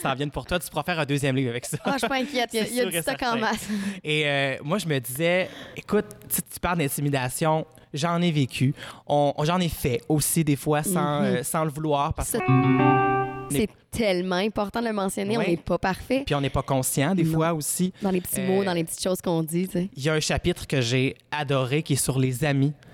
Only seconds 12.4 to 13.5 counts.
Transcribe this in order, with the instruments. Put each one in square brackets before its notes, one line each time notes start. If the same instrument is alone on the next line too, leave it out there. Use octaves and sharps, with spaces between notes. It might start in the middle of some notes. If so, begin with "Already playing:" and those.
Already playing: [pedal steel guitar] F#4
[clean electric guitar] C3
C3
[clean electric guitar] D4 [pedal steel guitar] G4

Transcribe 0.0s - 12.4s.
s'en viennent pour toi. Tu pourras faire un deuxième livre avec ça. Ah, je suis pas inquiète. Il y a, du et stock en masse. Et euh, moi, je me disais, écoute, tu parles d'intimidation, j'en ai vécu. On, on- j'en ai fait aussi des fois sans, euh, sans le vouloir parce Mhm.